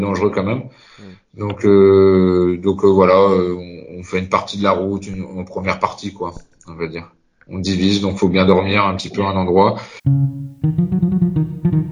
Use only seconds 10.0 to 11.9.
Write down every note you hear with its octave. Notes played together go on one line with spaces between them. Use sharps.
C#3
D#3
F3
F#3
F3
F#3
F3
D#3
F3
D#3